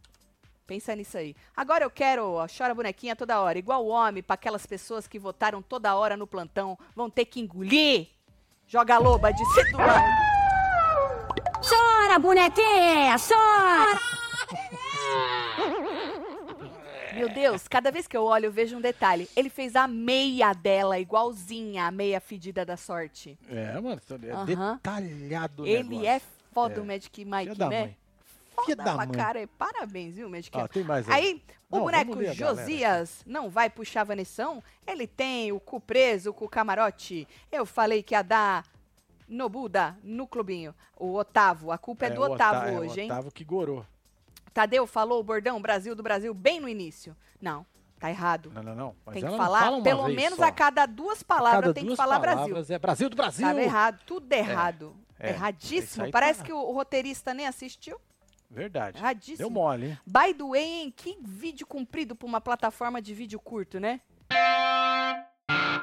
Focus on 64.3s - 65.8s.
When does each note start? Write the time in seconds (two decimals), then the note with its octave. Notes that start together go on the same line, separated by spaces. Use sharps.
64.31 C4 F5 A6
65.49 D3 F3 F6